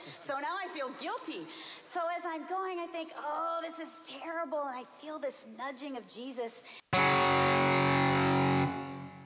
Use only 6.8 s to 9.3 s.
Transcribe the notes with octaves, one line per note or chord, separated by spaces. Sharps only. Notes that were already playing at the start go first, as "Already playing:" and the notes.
C#3 F#3